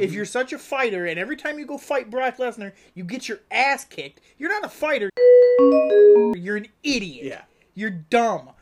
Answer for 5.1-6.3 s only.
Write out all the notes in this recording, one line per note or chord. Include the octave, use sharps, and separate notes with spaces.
B4
B4
C#4
D#5
G#4
A#3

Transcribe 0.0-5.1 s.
If you're such a fighter, and every time you go fight Brock Lesnar, you get your ass kicked, you're not a fighter.